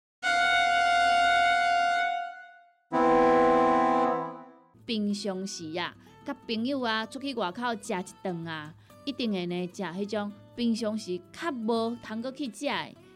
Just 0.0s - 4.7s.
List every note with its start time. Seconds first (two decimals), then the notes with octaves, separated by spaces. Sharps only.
0.23 F5 F#5
2.93 E3 B3 C4 E4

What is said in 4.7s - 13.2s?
平常时啊，甲朋友啊出去外口食一顿啊，一定会呢食迄种平常时较无通过去食的